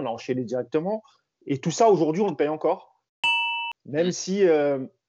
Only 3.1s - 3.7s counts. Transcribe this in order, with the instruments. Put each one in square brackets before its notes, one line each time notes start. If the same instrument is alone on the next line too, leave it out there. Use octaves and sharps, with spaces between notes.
[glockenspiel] A#5 E7 F#7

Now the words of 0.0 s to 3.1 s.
on a enchaîné directement. Et tout ça, aujourd'hui, on le paye encore.